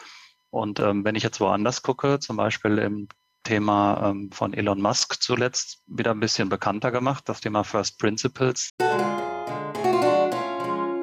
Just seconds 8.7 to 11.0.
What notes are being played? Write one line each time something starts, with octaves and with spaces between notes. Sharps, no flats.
F#4 A4
D3 G#3
F4 G#4
F#2
D3 G#3
A2 G#4
F#4
F4
F3 G#3 D4 F#4
A2 C#4 F4
F3 G#3